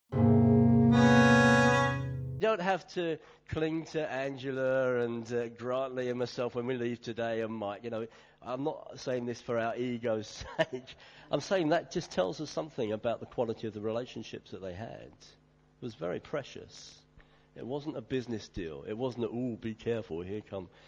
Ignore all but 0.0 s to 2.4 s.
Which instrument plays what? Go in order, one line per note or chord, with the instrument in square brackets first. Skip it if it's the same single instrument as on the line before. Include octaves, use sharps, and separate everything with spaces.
[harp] E2 G#2 C3 [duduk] A#3
[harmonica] B3 C#4